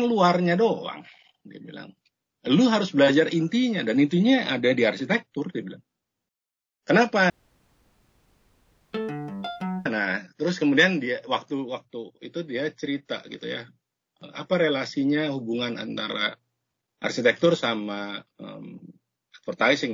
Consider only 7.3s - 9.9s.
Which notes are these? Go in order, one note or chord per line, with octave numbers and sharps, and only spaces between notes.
A3
D3
G2
F5
F#3